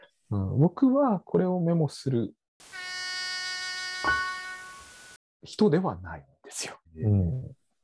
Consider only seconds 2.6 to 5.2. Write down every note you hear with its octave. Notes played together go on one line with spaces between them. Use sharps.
F#4
C#6 F#6